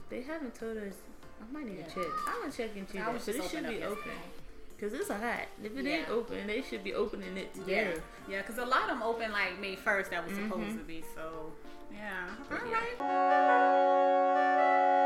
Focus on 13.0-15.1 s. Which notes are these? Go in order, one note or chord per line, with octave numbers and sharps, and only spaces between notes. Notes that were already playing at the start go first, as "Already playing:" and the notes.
Already playing: C#4 F#4
C#5
D5
C#5
B4
C#5
D5
E5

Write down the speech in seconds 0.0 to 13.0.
They haven't told us. I might need Yeah. to check. I'm gonna check into that, but it should be open because it's hot. If it ain't open, they should be opening it Yeah, today. yeah, because a lot of them open like May first. That was supposed Mhm. to be. So yeah, all But right.